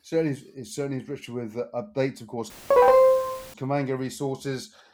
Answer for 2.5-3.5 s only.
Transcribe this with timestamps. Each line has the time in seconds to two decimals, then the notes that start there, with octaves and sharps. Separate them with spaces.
2.70 C#5
2.76 B4
2.82 G5
2.88 C5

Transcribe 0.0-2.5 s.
Certainly, it certainly rich with uh, updates, of course.